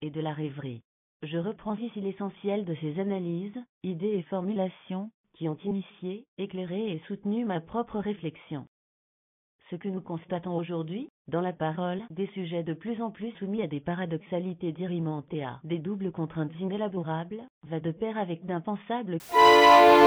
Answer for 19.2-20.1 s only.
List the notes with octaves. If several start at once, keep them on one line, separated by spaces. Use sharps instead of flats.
D4 F4 A4 B5